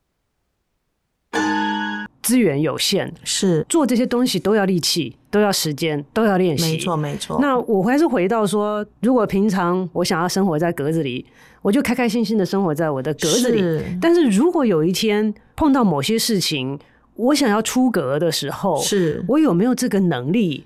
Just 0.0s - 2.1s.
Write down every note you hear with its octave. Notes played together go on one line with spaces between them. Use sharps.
G#2 G#3 A#4 A5 A#5 F#6 G#6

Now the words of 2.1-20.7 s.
资源有限，是做这些东西都要力气，都要时间，都要练习。没错，没错。那我还是回到说，如果平常我想要生活在格子里，我就开开心心的生活在我的格子里。是。但是如果有一天碰到某些事情，我想要出格的时候，是我有没有这个能力？